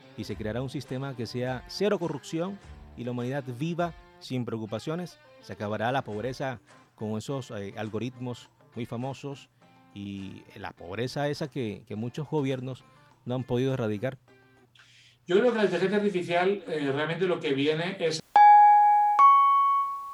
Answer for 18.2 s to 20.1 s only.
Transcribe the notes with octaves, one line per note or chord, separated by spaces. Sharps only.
G#5
C#6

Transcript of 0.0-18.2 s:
y se creará un sistema que sea cero corrupción y la humanidad viva sin preocupaciones? Se acabará la pobreza con esos eh, algoritmos muy famosos y la pobreza esa que, que muchos gobiernos no han podido erradicar. Yo creo que la inteligencia artificial eh, realmente lo que viene es